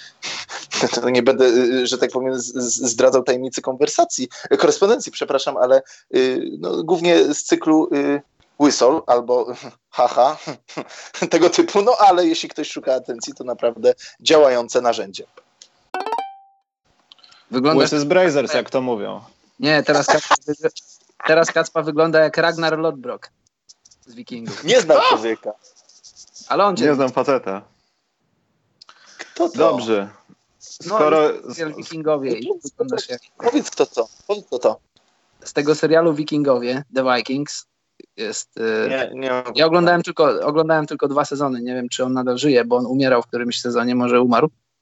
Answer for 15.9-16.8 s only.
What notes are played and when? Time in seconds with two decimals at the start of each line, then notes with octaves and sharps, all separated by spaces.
15.94 F#4
16.00 G4
16.06 A4
16.12 A#5
16.18 G5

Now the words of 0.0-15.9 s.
to nie będę, że tak powiem, zdradzał tajemnicy konwersacji, korespondencji, przepraszam, ale no, głównie z cyklu Whistle albo haha, tego typu, no ale jeśli ktoś szuka atencji, to naprawdę działające narzędzie.